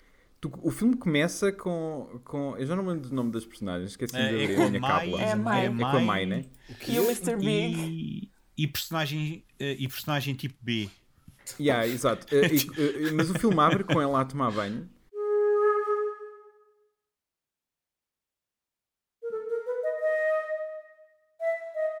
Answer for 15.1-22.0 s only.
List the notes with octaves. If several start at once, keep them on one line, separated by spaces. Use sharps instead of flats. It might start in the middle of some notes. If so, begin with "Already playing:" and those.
G#4
A#4
A4
A#4
B4
D#5
D#5
E5
D#5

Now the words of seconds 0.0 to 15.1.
Tu- o filme começa com, com. Eu já não me lembro do nome das personagens, esqueci É, de é a minha cábula. É a Mai. É com a Mai, né? E o Mr. Big. E, e personagem, eh, e personagem tipo B. Yeah, exato. Eh, e- eh, mas o filme abre com ela a tomar banho,